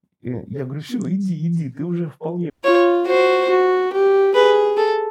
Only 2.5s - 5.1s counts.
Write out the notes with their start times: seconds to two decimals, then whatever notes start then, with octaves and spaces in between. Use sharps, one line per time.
2.64 F4 C#5
3.07 F#4 C5
3.50 F#4
3.92 G4
4.35 G#4 B4
4.77 A4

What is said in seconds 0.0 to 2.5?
Я говорю, все, иди, иди, ты уже вполне